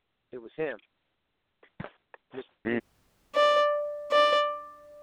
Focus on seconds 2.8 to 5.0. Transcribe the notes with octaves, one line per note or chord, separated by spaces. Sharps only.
D5
D5